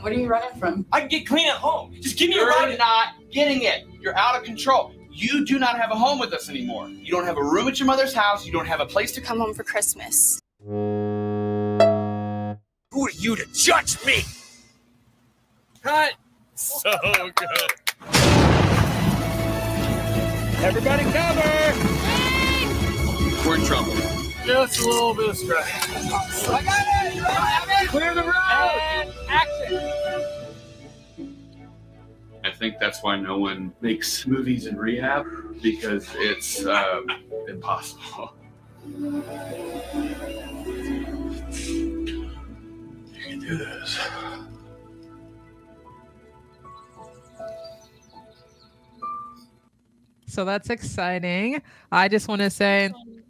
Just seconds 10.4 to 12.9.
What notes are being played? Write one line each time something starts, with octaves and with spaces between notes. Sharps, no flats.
G#2
E5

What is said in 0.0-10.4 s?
What are you running from? I can get clean at home. Just give me you're a ride. not getting it. You're out of control. You do not have a home with us anymore. You don't have a room at your mother's house. You don't have a place to come home for Christmas.